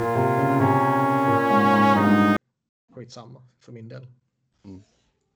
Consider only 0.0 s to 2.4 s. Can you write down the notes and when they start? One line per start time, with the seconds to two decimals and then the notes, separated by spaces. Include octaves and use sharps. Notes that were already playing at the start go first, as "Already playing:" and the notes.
Already playing: A#2 F4
0.15 C3
0.37 C#3
0.60 C3 C#4
1.28 A#2
1.50 G#2
1.73 G#2
1.95 G2 D#4
2.04 G#2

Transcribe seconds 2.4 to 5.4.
skitsamma för min del. Mm.